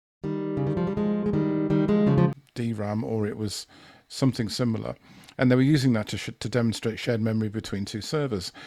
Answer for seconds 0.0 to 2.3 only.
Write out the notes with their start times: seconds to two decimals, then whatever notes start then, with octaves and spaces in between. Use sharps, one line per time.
0.24 D#3 G3
0.57 C#3
0.67 D#3
0.77 F3
0.87 G3
0.97 F3 G#3
1.26 G#3
1.33 D#3 G3
1.70 D#3 G3
1.88 F3 G#3
2.07 C#3 F3
2.18 F3